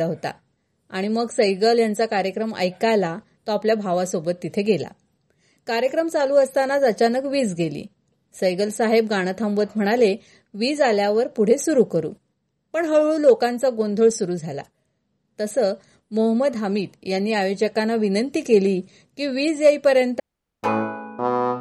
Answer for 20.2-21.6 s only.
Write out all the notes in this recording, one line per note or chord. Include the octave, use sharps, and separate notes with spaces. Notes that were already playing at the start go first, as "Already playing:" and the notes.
A2 A3 C#4 G#4 B4
B2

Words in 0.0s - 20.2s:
होता. आणि मग सैगल यांचा कार्यक्रम ऐकायला तो आपल्या भावासोबत तिथे गेला. कार्यक्रम चालू असतानाच अचानक वीज गेली. सैगल साहेब गाणं थांबवत म्हणाले वीज आल्यावर पुढे सुरू करू. पण हळूहळू लोकांचा गोंधळ सुरू झाला. तसं मोहम्मद हमीद यांनी आयोजकांना विनंती केली की वीज येईपर्यंत